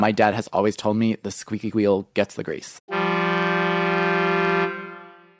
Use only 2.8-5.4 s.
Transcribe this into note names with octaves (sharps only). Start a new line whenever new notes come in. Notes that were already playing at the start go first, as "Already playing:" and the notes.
F3 G3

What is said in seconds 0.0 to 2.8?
My dad has always told me the squeaky wheel gets the grease.